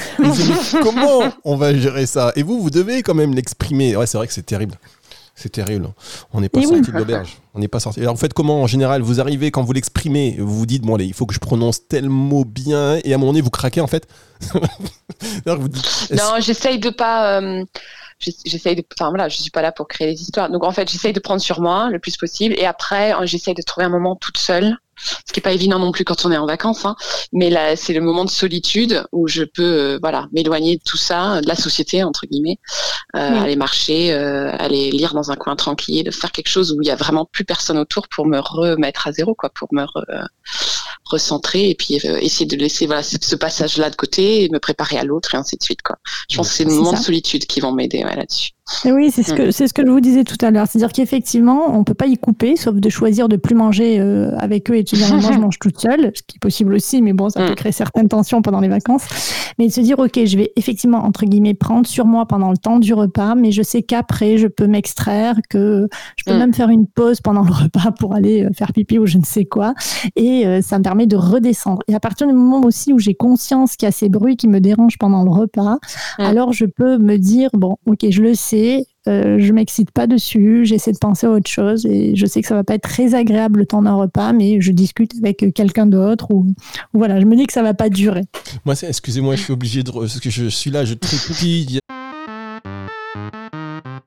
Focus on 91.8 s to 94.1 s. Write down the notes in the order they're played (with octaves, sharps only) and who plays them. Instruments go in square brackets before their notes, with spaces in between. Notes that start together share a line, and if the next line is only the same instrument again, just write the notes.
[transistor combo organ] C4
D#4
A3
G2
A4
G#2
A3
D#3
C3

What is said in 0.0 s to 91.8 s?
Ils disent, comment on va gérer ça? Et vous, vous devez quand même l'exprimer. Ouais, c'est vrai que c'est terrible. C'est terrible. On n'est pas sorti de l'auberge. On n'est pas sorti. Alors, en fait, comment en général? Vous arrivez quand vous l'exprimez Vous vous dites bon, allez, il faut que je prononce tel mot bien, et à un moment donné, vous craquez en fait? non, j'essaye de pas. Euh, j'essaye de. Enfin voilà, je suis pas là pour créer des histoires. Donc en fait, j'essaye de prendre sur moi le plus possible, et après, j'essaye de trouver un moment toute seule ce qui est pas évident non plus quand on est en vacances. Hein. Mais là, c'est le moment de solitude où je peux, euh, voilà, m'éloigner de tout ça, de la société entre guillemets, euh, aller marcher, euh, aller lire dans un coin tranquille, faire quelque chose où il y a vraiment plus personne autour pour me remettre à zéro, quoi, pour me recentrer et puis essayer de laisser voilà ce passage-là de côté et me préparer à l'autre et ainsi de suite, quoi. Je pense que c'est le moment de solitude qui vont m'aider là-dessus oui, c'est ce que c'est ce que je vous disais tout à l'heure, c'est-à-dire qu'effectivement, on peut pas y couper, sauf de choisir de plus manger euh, avec eux et de se dire moi je mange toute seule, ce qui est possible aussi, mais bon, ça peut mm. créer certaines tensions pendant les vacances. Mais de se dire ok, je vais effectivement entre guillemets prendre sur moi pendant le temps du repas, mais je sais qu'après je peux m'extraire, que je peux mm. même faire une pause pendant le repas pour aller euh, faire pipi ou je ne sais quoi, et euh, ça me permet de redescendre. Et à partir du moment aussi où j'ai conscience qu'il y a ces bruits qui me dérangent pendant le repas, alors je peux me dire bon ok, je le sais euh, je m'excite pas dessus, j'essaie de penser à autre chose et je sais que ça va pas être très agréable le temps d'un repas, mais je discute avec quelqu'un d'autre ou, voilà, je me dis que ça va pas durer. Moi, excusez-moi, je suis obligé de parce que je suis là, je trépille, il y